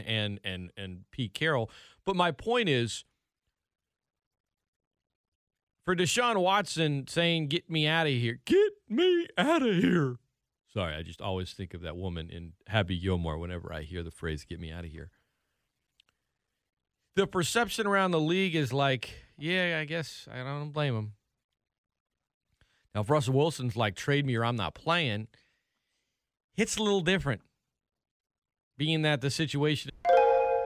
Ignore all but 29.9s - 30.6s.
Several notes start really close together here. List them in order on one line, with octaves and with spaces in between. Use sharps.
F5 C5 A#4 G#5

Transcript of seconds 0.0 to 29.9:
and and and Pete Carroll. But my point is, for Deshaun Watson saying, "Get me out of here, get me out of here." Sorry, I just always think of that woman in Happy Gilmore whenever I hear the phrase "Get me out of here." The perception around the league is like, yeah, I guess I don't blame him. Now, if Russell Wilson's like, trade me or I'm not playing, it's a little different. Being that the situation